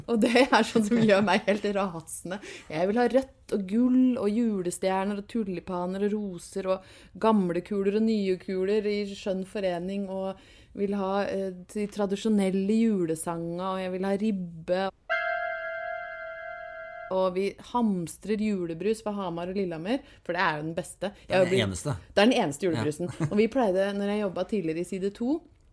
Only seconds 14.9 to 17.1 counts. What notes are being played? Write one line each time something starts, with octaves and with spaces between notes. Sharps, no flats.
E5 F5 F6 G6 G#6 C7